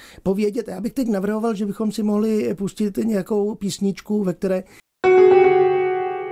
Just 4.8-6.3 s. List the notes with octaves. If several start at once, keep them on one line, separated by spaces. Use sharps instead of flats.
F#4
G#4
G4
F#4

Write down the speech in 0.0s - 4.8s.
povědět. Já bych teď navrhoval, že bychom si mohli pustit nějakou písničku, ve které